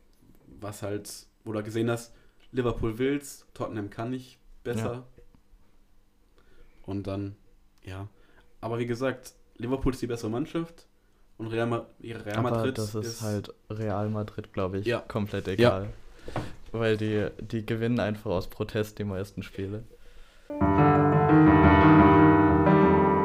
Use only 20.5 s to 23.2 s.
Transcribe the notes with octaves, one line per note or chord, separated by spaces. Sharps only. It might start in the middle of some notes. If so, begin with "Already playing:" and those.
Already playing: D4
G2
D3
D3
D3
D#3
G2
G2
D#3
G2
D#3
D#3
G2
D#3 G3
F2